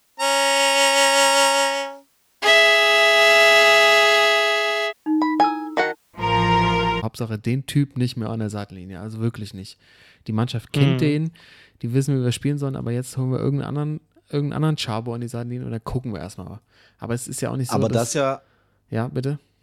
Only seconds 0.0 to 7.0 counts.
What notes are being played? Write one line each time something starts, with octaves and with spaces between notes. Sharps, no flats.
C#4 A#5
G#4 E5
D#4
B5
E4 A4 G#5 E6
D#3 F#4 F#5 A5
A1 F3 A#4